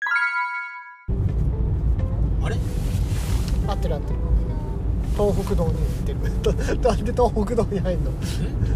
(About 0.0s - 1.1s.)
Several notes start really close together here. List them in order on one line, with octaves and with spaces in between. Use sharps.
G#6 B5 F6 C#7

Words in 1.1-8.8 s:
あれ？合ってる合ってる。東北道に行ってる。なんで東北道に入んの？